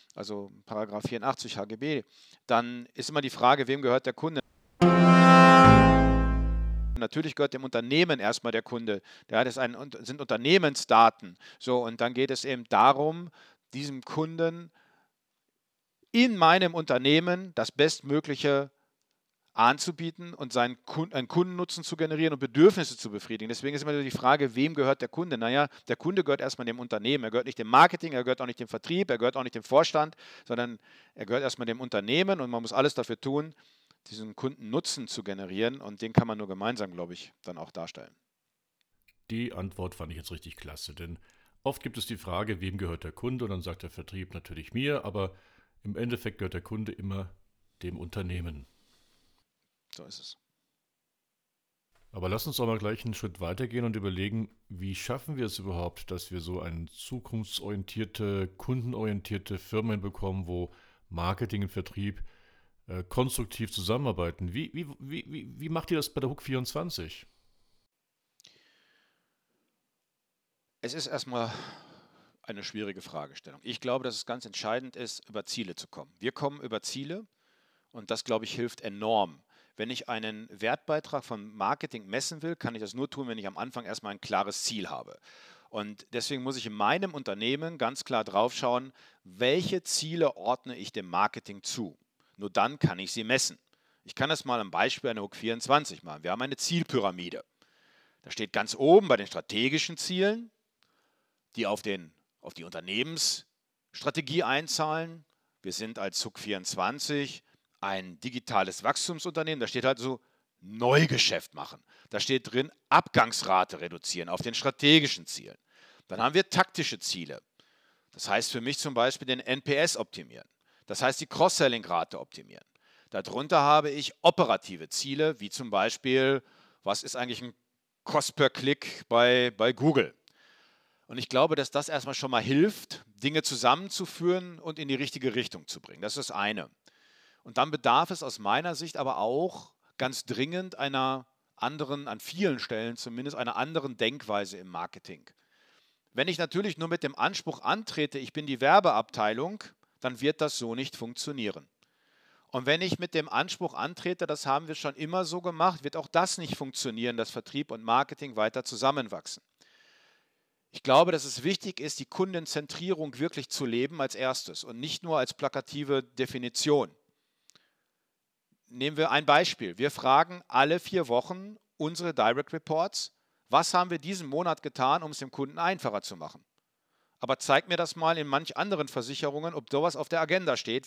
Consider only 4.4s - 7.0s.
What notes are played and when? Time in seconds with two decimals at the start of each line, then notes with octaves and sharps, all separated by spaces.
4.82 E3 F3 G#3 C4
5.64 A1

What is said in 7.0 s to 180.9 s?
Natürlich gehört dem Unternehmen erstmal der Kunde. Ja, das ein, sind Unternehmensdaten. So, und dann geht es eben darum, diesem Kunden in meinem Unternehmen das bestmögliche anzubieten und seinen Kunden, einen Kundennutzen zu generieren und Bedürfnisse zu befriedigen. Deswegen ist immer die Frage, wem gehört der Kunde? Naja, der Kunde gehört erstmal dem Unternehmen. Er gehört nicht dem Marketing, er gehört auch nicht dem Vertrieb, er gehört auch nicht dem Vorstand, sondern er gehört erstmal dem Unternehmen und man muss alles dafür tun, diesen Kundennutzen zu generieren und den kann man nur gemeinsam, glaube ich, dann auch darstellen. Die Antwort fand ich jetzt richtig klasse, denn oft gibt es die Frage, wem gehört der Kunde? Und dann sagt der Vertrieb natürlich mir, aber im Endeffekt gehört der Kunde immer dem Unternehmen. So ist es. Aber lass uns doch mal gleich einen Schritt weitergehen und überlegen, wie schaffen wir es überhaupt, dass wir so eine zukunftsorientierte, kundenorientierte Firmen bekommen, wo Marketing und Vertrieb äh, konstruktiv zusammenarbeiten. Wie, wie, wie, wie macht ihr das bei der Hook 24? Es ist erstmal eine schwierige Fragestellung. Ich glaube, dass es ganz entscheidend ist, über Ziele zu kommen. Wir kommen über Ziele und das, glaube ich, hilft enorm. Wenn ich einen Wertbeitrag von Marketing messen will, kann ich das nur tun, wenn ich am Anfang erstmal ein klares Ziel habe. Und deswegen muss ich in meinem Unternehmen ganz klar drauf schauen, welche Ziele ordne ich dem Marketing zu. Nur dann kann ich sie messen. Ich kann das mal am Beispiel einer Hook 24 machen. Wir haben eine Zielpyramide. Da steht ganz oben bei den strategischen Zielen, die auf, den, auf die Unternehmensstrategie einzahlen. Wir sind als Hook 24 ein digitales Wachstumsunternehmen, da steht halt so Neugeschäft machen. Da steht drin Abgangsrate reduzieren auf den strategischen Zielen. Dann haben wir taktische Ziele. Das heißt für mich zum Beispiel den NPS optimieren. Das heißt die Cross-Selling-Rate optimieren. Darunter habe ich operative Ziele, wie zum Beispiel, was ist eigentlich ein Cost per Klick bei, bei Google? Und ich glaube, dass das erstmal schon mal hilft, Dinge zusammenzuführen und in die richtige Richtung zu bringen. Das ist das eine. Und dann bedarf es aus meiner Sicht aber auch ganz dringend einer anderen, an vielen Stellen zumindest, einer anderen Denkweise im Marketing. Wenn ich natürlich nur mit dem Anspruch antrete, ich bin die Werbeabteilung, dann wird das so nicht funktionieren. Und wenn ich mit dem Anspruch antrete, das haben wir schon immer so gemacht, wird auch das nicht funktionieren, dass Vertrieb und Marketing weiter zusammenwachsen. Ich glaube, dass es wichtig ist, die Kundenzentrierung wirklich zu leben als erstes und nicht nur als plakative Definition. Nehmen wir ein Beispiel. Wir fragen alle vier Wochen unsere Direct Reports, was haben wir diesen Monat getan, um es dem Kunden einfacher zu machen. Aber zeig mir das mal in manch anderen Versicherungen, ob sowas auf der Agenda steht,